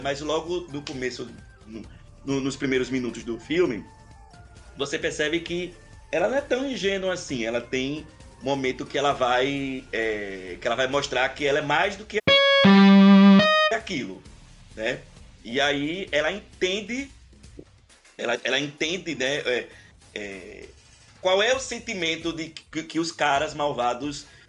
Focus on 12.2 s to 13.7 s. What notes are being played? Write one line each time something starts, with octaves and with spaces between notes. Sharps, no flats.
C#5
G3
D#5